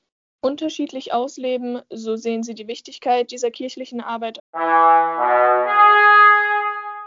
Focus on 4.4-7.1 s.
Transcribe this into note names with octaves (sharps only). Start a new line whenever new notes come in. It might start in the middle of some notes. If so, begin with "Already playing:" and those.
E3
B2
G#4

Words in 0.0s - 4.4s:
unterschiedlich ausleben, so sehen sie die Wichtigkeit dieser kirchlichen Arbeit